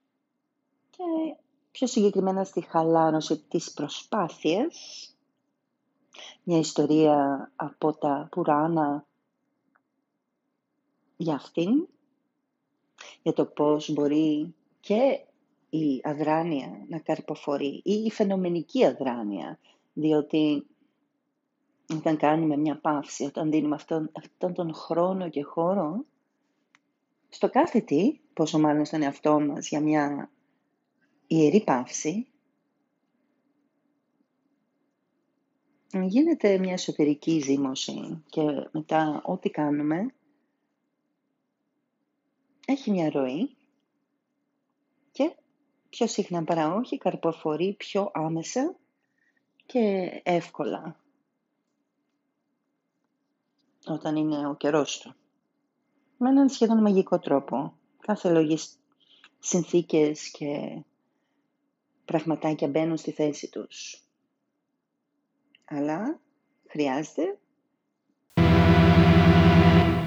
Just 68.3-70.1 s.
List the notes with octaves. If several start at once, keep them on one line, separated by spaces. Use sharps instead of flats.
E2 G2 B2 E3 F3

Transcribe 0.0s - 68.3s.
και πιο συγκεκριμένα στη χαλάρωση της προσπάθειας. Μια ιστορία από τα Πουράνα για αυτήν, για το πώς μπορεί και η αδράνεια να καρποφορεί ή η φαινομενική αδράνεια, διότι όταν κάνουμε μια παύση, όταν δίνουμε αυτόν, αυτόν τον χρόνο και χώρο, στο κάθε τι, πόσο μάλλον στον εαυτό μας για μια ιερή παύση, γίνεται μια εσωτερική ζήμωση και μετά ό,τι κάνουμε έχει μια ροή και πιο συχνά παρά όχι καρποφορεί πιο άμεσα και εύκολα όταν είναι ο καιρός του. Με έναν σχεδόν μαγικό τρόπο. Κάθε λόγη συνθήκες και πραγματάκια μπαίνουν στη θέση τους. Αλλά χρειάζεται